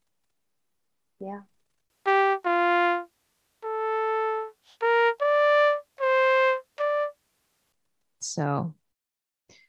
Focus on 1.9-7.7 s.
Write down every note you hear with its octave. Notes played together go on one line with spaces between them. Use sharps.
G4
F4
A4
A#4
D5
C5
D5